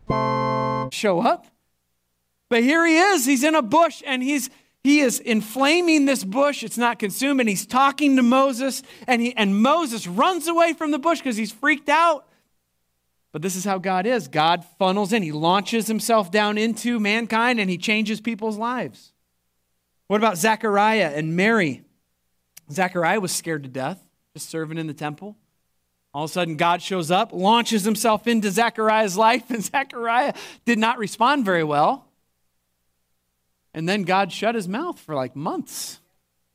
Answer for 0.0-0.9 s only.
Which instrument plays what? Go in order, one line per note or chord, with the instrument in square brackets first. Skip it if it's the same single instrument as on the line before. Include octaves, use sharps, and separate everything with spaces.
[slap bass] C3 [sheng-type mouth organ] A3 C6